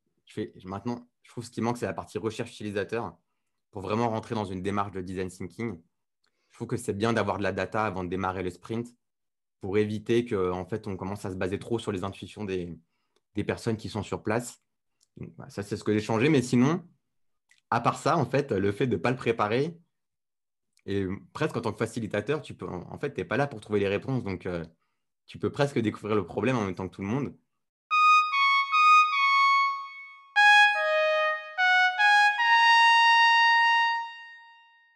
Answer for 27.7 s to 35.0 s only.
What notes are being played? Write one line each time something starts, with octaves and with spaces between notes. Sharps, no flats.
D#6
C#6
D#6
C#6
G#5
D#5
F#5
G#5
A#5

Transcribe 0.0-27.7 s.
je fais, maintenant, je trouve ce qui manque, c'est la partie recherche utilisateur pour vraiment rentrer dans une démarche de design thinking. Je trouve que c'est bien d'avoir de la data avant de démarrer le sprint pour éviter que, en fait, on commence à se baser trop sur les intuitions des, personnes qui sont sur place. Ça, c'est ce que j'ai changé. Mais sinon, à part ça, en fait, le fait de ne pas le préparer, et presque en tant que facilitateur, tu peux, en fait, n'es pas là pour trouver les réponses. Donc, euh, tu peux presque découvrir le problème en même que tout le monde.